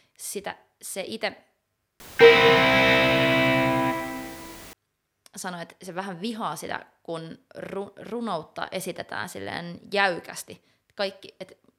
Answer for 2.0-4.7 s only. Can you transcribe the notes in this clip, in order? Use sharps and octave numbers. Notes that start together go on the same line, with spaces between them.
C4 E4 A#4